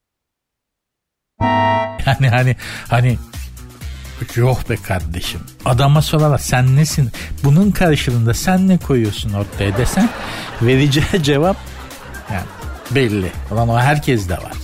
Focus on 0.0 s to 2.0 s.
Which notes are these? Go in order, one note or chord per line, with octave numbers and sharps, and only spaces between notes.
G#2 A3 B3 E5 G5 A#5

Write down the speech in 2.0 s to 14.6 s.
Yani hani hani Yok be kardeşim. Adama sorarlar sen nesin? Bunun karşılığında sen ne koyuyorsun ortaya desen vereceği cevap yani belli. Ulan o herkes de var.